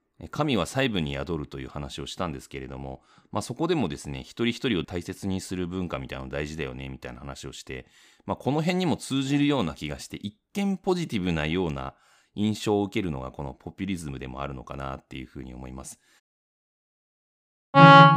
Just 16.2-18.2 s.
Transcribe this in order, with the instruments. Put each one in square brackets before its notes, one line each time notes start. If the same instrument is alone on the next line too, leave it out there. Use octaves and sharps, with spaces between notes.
[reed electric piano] D3 E3 [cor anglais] C#4